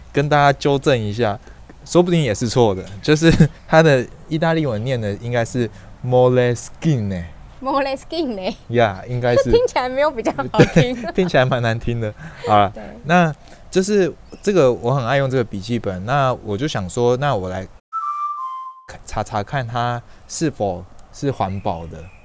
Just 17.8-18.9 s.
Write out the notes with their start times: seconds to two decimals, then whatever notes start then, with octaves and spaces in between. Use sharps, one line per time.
17.93 E6
18.01 D6
18.38 C6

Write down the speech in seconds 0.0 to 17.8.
跟大家纠正一下，说不定也是错的。就是它的意大利文念的应该是 Moleskine 呢，Moleskine 呢？呀，应该是 听起来没有比较好听，听起来蛮难听的。好了，那就是这个我很爱用这个笔记本，那我就想说，那我来